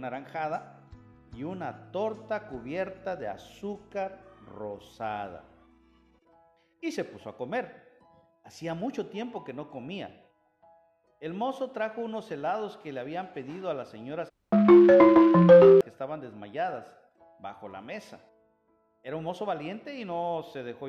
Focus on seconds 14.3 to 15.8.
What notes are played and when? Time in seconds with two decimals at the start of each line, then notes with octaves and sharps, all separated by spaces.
14.52 G#3
14.68 F4
14.89 C#5
15.00 E4
15.16 E4
15.34 F3
15.49 C5
15.62 G4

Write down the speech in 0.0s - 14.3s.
naranjada y una torta cubierta de azúcar rosada. Y se puso a comer. Hacía mucho tiempo que no comía. El mozo trajo unos helados que le habían pedido a las señoras